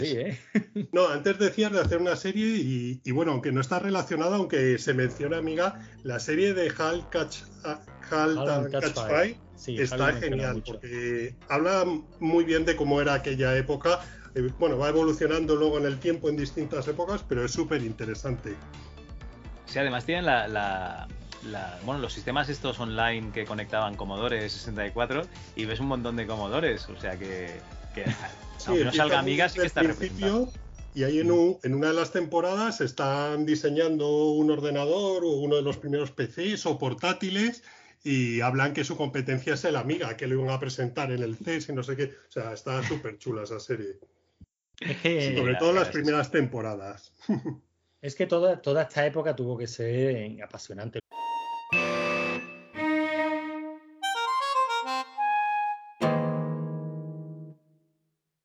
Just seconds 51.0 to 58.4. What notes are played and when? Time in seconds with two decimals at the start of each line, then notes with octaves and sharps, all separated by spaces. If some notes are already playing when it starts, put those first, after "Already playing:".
51.14 A#5
51.73 F3 B3 D5 D6 E7
52.76 D#4
54.03 G5
54.15 A#4
54.27 C6
54.41 C#5
54.54 C5
54.68 A#4
54.85 C4
55.18 G#5
56.01 D#3 E3 G#3 A#3 C5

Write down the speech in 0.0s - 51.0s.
sí, ¿eh? No, antes decías de hacer una serie y, y bueno, aunque no está relacionada, aunque se menciona, amiga, la serie de Hal Catch, ah, Hal Hal and Catch Catch Fire. Fire Sí, está genial mucho. porque habla muy bien de cómo era aquella época. Eh, Bueno, va evolucionando luego en el tiempo en distintas épocas, pero es súper interesante. Sí, además tienen la, la- la- bueno, los sistemas estos online que conectaban Commodore 64 y ves un montón de Commodores, o sea que, que aunque no salga Amiga sí que está principio y ahí en, un- en una de las temporadas están diseñando un ordenador o uno de los primeros PCs o portátiles y hablan que su competencia es el Amiga, que lo iban a presentar en el CES y no sé qué. O sea, está súper chula esa serie. Es que, Sí, Sobre la- todo la las primeras temporadas. es que toda, toda esta época tuvo que ser apasionante.